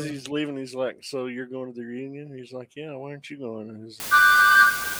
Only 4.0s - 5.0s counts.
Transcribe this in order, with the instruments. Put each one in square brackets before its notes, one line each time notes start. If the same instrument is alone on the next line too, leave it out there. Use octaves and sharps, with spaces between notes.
[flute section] D6 F#6 G6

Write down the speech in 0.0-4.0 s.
he's leaving, he's like, "So you're going to the reunion?" He's like, "Yeah, why aren't you going?" And he's